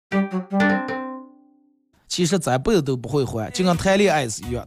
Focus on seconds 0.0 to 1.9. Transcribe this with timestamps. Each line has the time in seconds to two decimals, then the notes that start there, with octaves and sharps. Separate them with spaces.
0.12 G3 G4
0.31 F#3
0.51 G3
0.60 D4
0.69 C4
0.88 C4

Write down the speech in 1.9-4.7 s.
其实咱辈子都不会还，就跟谈恋爱是一样。